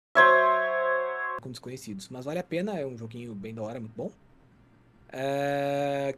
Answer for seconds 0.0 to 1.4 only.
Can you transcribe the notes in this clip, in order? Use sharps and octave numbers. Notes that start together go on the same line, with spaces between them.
F#3 C5 C#5 E5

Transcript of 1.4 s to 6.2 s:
com desconhecidos. Mas vale a pena, é um joguinho bem da hora, muito bom. É,